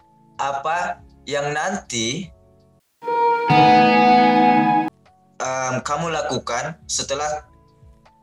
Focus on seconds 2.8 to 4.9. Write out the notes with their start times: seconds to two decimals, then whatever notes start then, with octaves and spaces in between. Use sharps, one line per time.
3.05 A#4
3.50 D3 E3 A3 B3 D#4 F#5 G#5
4.05 D#4 G#5